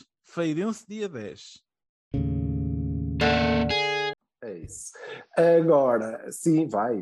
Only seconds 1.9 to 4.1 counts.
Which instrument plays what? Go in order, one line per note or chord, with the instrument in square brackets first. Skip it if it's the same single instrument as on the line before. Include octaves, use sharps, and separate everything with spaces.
[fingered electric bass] D#2 A2 C#3
[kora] D3 [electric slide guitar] A#3 A4
[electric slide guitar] G#4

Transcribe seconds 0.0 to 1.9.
Feirense dia 10.